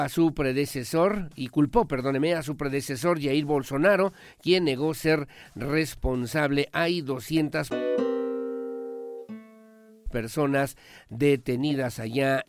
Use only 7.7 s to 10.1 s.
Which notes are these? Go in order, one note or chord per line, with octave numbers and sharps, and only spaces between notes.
B3 D4 F#4 B4 D#5
C4 G4 A#4
A3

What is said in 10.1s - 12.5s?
personas detenidas allá